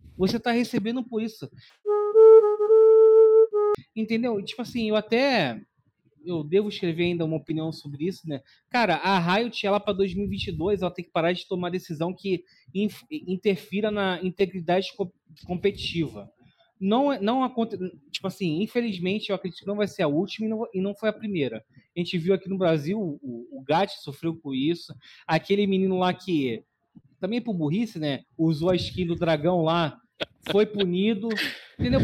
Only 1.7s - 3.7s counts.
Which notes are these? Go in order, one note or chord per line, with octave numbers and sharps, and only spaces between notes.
G#4
A4
G#4
G#4
A4
G#4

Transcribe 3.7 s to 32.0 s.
Entendeu? Tipo assim, eu até eu devo escrever ainda uma opinião sobre isso, né? Cara, a Riot, ela para 2022, ela tem que parar de tomar decisão que interfira na integridade competitiva. Não, é, não acontece, tipo assim, infelizmente, eu acredito que não vai ser a última e não, e não foi a primeira. A gente viu aqui no Brasil, o, o Gat sofreu com isso. Aquele menino lá que também por burrice, né? Usou a skin do dragão lá, foi punido. Entendeu?